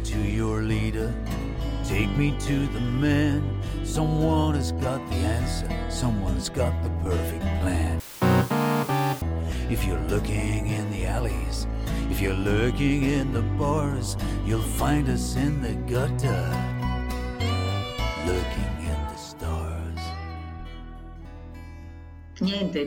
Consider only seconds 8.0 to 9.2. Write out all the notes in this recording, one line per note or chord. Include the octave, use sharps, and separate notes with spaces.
F#2 B2 D#3 F#3 C4
D3 G#3 A#3
C#3 D4 G4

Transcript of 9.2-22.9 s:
If you're looking in the alleys, if you're lurking in the bars, you'll find us in the gutter, looking at the stars. Niente